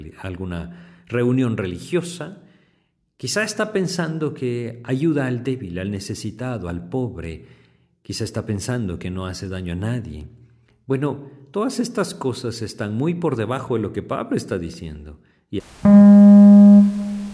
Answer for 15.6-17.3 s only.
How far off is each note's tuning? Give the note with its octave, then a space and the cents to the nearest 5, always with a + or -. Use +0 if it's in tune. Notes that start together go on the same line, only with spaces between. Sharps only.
G#3 -35